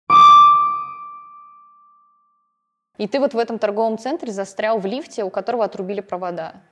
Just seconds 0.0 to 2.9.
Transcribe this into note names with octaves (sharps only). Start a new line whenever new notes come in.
D6 D#6